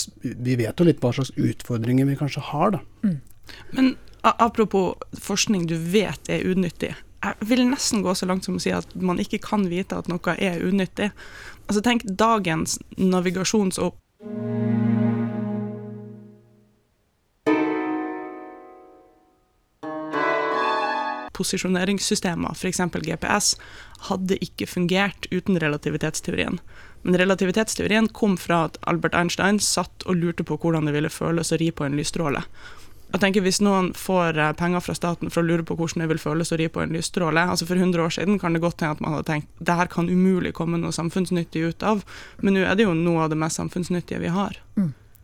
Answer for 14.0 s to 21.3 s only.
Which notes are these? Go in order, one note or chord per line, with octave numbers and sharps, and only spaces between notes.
A#2 G#3
C4 D#4 E4 F#4 A4 A#4
D#3
D3 E4 F#4 B4
B3 D#5 G#5 A5